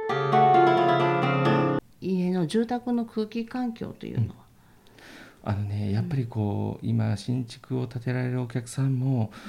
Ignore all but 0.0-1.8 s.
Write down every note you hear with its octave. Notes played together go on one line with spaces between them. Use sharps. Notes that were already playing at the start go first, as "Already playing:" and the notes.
Already playing: A4
C#3 G4
A3 F#4
F3 F4
E4
C#3 F4
E4
F3 D4
C#3 C4
A2 D4